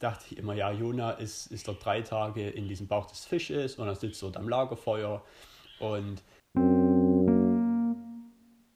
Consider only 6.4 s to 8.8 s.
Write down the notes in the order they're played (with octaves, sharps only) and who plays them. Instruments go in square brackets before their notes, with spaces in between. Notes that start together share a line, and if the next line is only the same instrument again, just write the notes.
[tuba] F#2 [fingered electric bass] C4
[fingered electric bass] A#3